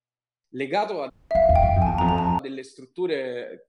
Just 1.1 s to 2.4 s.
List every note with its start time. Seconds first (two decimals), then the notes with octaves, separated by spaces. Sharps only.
1.31 E5
1.35 F#2 F5
1.49 E2
1.56 G5
1.63 F#2
1.76 F2
1.82 G#5
1.87 E2 A5
1.98 F2 A#5
2.09 A#5
2.18 A5